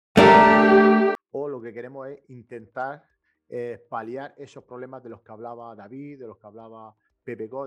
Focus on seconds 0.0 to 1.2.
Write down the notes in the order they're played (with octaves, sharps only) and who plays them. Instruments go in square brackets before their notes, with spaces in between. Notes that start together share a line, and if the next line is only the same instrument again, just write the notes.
[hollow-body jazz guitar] A3 D4 A#4 [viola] G4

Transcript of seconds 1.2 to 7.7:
o lo que queremos es intentar eh, paliar esos problemas de los que hablaba David, de los que hablaba Pepe Go,